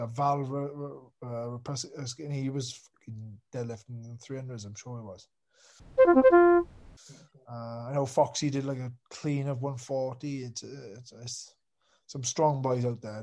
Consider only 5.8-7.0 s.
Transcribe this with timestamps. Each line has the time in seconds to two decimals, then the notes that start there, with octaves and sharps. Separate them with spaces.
5.97 C5
6.06 F4
6.14 C4
6.22 C5
6.31 F4